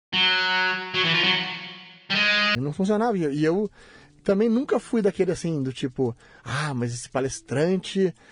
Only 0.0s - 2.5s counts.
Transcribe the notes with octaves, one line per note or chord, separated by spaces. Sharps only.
F#3
F#3
E3
F3
F#3
G3
G#3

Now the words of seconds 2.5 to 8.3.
Não funcionava. E eu, também nunca fui daquele assim, do tipo, ah, mas esse palestrante